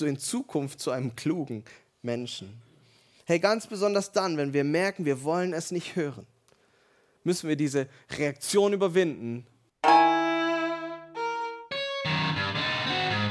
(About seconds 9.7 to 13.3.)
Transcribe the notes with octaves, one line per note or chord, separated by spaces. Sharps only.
D#3 E4 G#5
A#4
C#5
F#2 D#3
G2
D3 D#4
C4 F#4
G#2